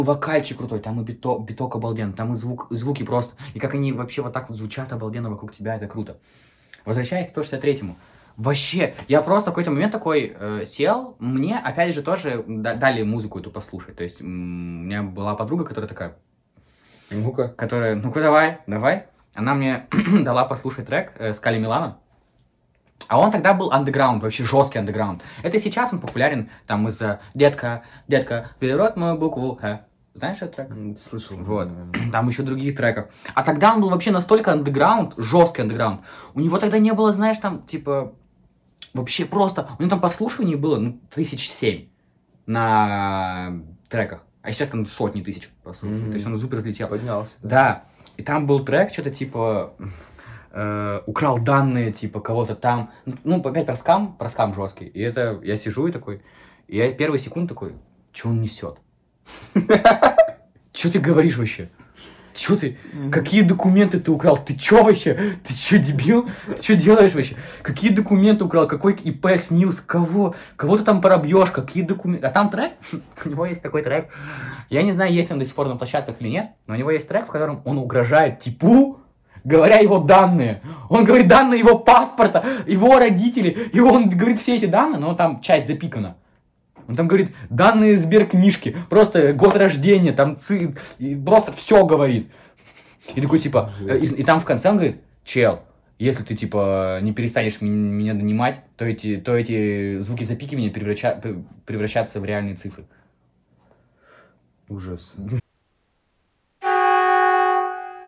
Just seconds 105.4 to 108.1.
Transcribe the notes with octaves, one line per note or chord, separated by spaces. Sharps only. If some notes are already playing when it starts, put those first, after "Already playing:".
F#4 G#4 G5